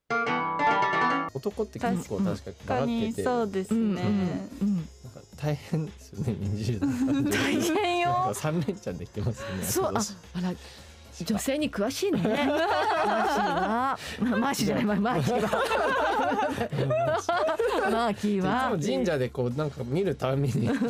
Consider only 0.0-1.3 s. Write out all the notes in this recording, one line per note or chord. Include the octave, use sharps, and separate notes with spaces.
A#3
G2 E3 B3
D4
A#3
G3
G3
G2 E3 G3
B3
C#4